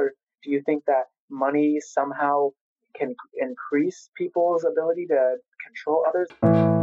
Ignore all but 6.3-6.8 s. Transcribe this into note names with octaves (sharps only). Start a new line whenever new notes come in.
A2 E3